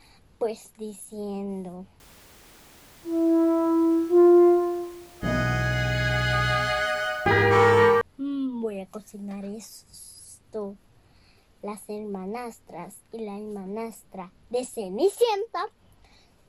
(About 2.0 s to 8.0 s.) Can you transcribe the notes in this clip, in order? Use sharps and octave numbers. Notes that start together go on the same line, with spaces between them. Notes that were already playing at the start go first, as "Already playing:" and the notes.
E4
F4
B1 E3 B3 G#4 D#5 F#5
G#2 E3 G4 G#4 A#4
A4 B5 C#6 D6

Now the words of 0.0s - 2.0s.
Pues diciendo,